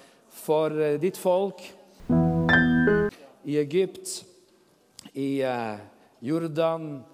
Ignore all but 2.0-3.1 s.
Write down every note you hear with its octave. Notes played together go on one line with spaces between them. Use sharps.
F2 E3 B3 E4
G6 A6
G#3 F#6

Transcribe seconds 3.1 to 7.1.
i Egypt, i Jordan,